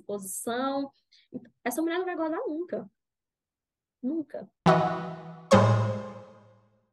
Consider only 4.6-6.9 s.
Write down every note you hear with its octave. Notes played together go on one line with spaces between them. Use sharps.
E3 F#4 D#5
A2 G3 G#3 C5 C6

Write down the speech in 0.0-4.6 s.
posição. Essa mulher não vai gozar nunca. Nunca.